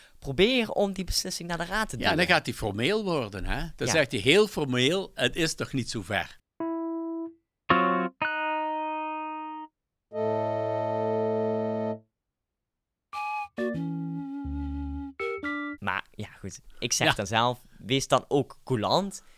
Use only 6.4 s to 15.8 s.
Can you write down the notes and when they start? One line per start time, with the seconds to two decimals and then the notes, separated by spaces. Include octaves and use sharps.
6.60 E4
7.70 F#3 C4 F4 F#4 C#5
8.22 D#4 F#6
10.13 A2 A3 A4 D#5
13.13 G#5 D6
13.58 A#3 F#4 D5 A6
13.74 E3 C#4
14.45 D2
15.19 G4 A#4 E6 C#7
15.43 D4 D6 F6 B6